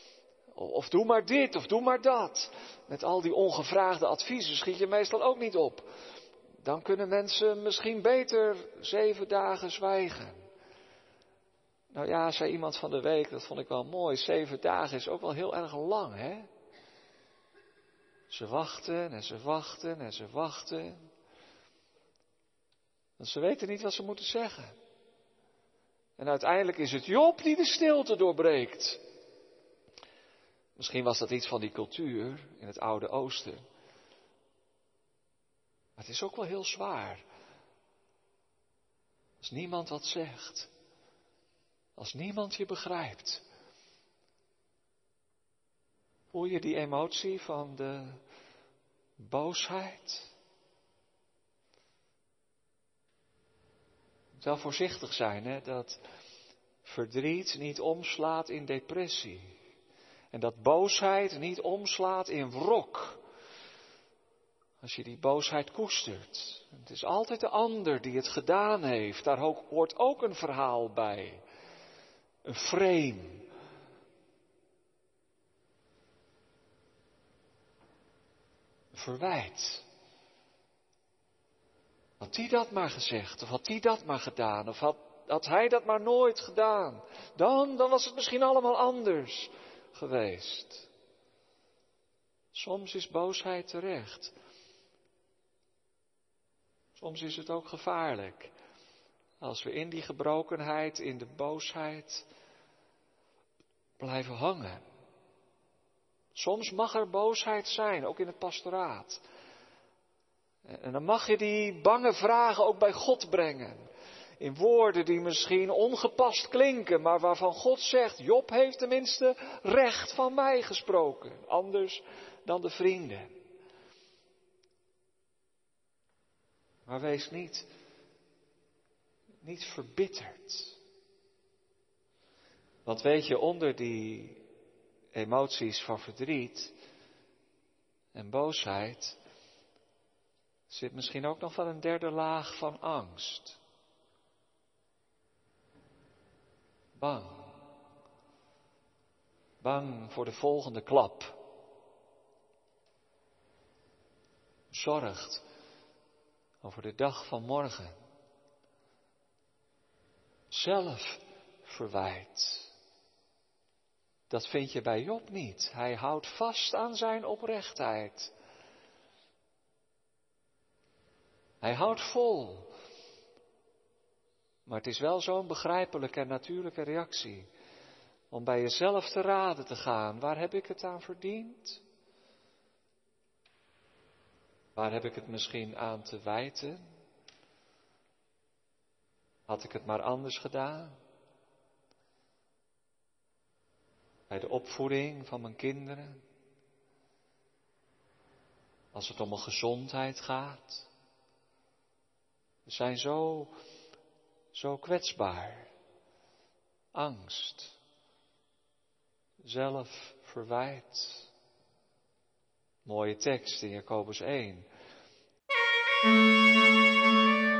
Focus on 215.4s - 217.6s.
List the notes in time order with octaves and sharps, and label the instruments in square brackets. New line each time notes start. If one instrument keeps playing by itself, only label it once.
[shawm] C#5
A#4
A#4
C#5
[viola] A3
A3
[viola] A3 [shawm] C#5
[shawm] D5